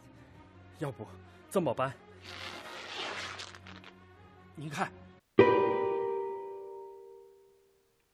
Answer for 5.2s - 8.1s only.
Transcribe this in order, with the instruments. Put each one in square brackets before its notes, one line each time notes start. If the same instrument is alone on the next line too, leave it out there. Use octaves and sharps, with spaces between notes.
[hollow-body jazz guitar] G4 A#4 B4 D5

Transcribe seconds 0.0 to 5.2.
要不这么办？您看，